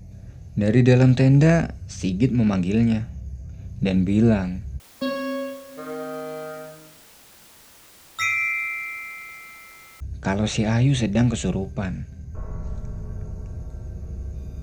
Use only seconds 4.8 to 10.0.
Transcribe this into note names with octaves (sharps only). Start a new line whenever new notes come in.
C4 C#5
D#3
E6 B6 C7 D7 D#7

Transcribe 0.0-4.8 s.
dari dalam tenda, Sigit memanggilnya dan bilang